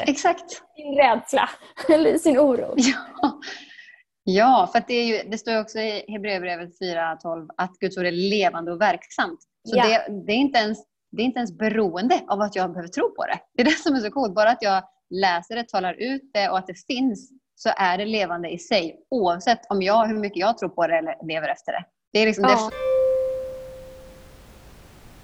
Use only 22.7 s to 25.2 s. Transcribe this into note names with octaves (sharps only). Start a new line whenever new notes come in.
C5 D5